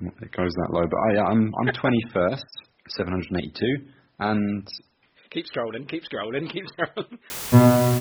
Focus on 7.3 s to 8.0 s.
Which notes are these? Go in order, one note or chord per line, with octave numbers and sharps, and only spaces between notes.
B2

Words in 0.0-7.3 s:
it goes that low. But I, I'm I'm 21st, 782, and Keep scrolling, keep scrolling, keep scrolling.